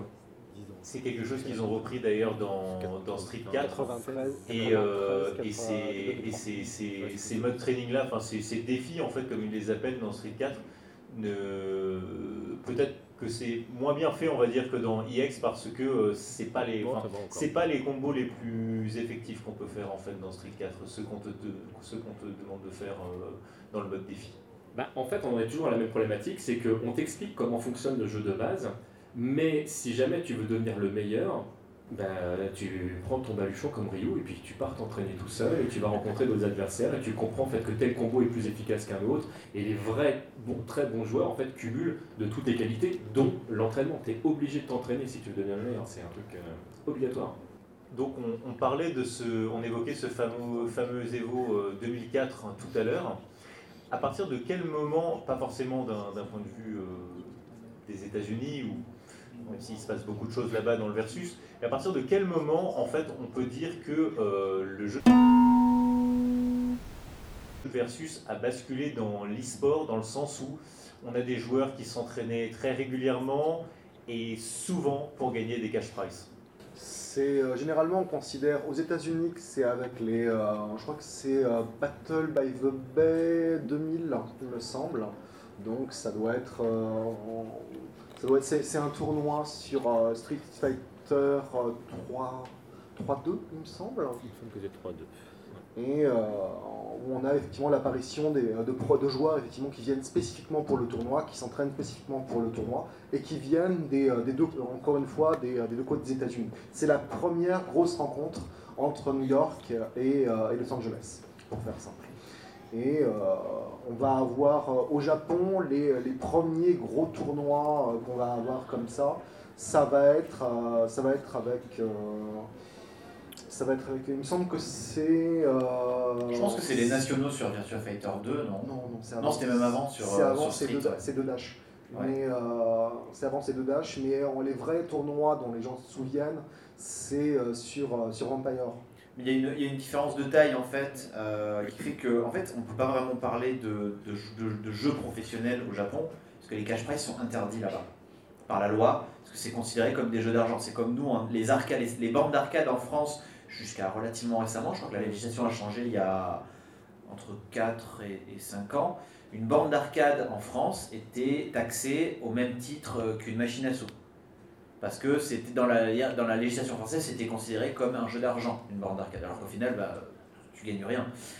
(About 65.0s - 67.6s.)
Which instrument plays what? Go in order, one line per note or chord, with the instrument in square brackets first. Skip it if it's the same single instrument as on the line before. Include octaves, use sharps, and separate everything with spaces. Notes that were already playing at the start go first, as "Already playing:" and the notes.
[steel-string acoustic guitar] B3 A#5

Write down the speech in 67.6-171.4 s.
de versus a basculé dans l'e-sport, dans le sens où on a des joueurs qui s'entraînaient très régulièrement et souvent pour gagner des cash prizes c'est euh, généralement on considère aux États-Unis que c'est avec les, euh, je crois que c'est Battle by the Bay 2000, il me semble. Donc ça doit être, ça doit être, c'est un tournoi sur Street Fighter 3, 2 il me semble. Il me semble que c'est 3-2. Et euh, où on a effectivement l'apparition de, de, de joueurs effectivement, qui viennent spécifiquement pour le tournoi, qui s'entraînent spécifiquement pour le tournoi, et qui viennent des, euh, des deux, encore une fois, des, euh, des deux côtes des États-Unis. C'est la première grosse rencontre entre New York et, et Los Angeles, pour faire simple. Et on va avoir au Japon les, les premiers gros tournois qu'on va avoir comme ça ça va être, euh, ça va être avec. Euh, ça va être avec. Il me semble que c'est. Euh, Je pense que c'est les nationaux sur Virtua Fighter 2, non? Non, non, c'est Non, c'était même avant sur. C'est avant, c'est deux, Dash. Mais c'est avant ces deux Dash, mais les vrais tournois dont les gens se souviennent, c'est sur, sur Empire. Il y, a une, il y, a une, différence de taille en fait qui fait que en fait on ne peut pas vraiment parler de, de, de, jeux professionnels au Japon parce que les cash prizes sont interdits là-bas par la loi, parce que c'est considéré comme des jeux d'argent. C'est comme nous, hein, les, arcades, les, bandes d'arcade en France, jusqu'à relativement récemment, je crois que la législation a changé il y a entre 4 et, 5 ans, une bande d'arcade en France était taxée au même titre qu'une machine à sous. Parce que c'était dans la, dans la législation française, c'était considéré comme un jeu d'argent, une bande d'arcade. Alors qu'au final, bah, tu gagnes rien.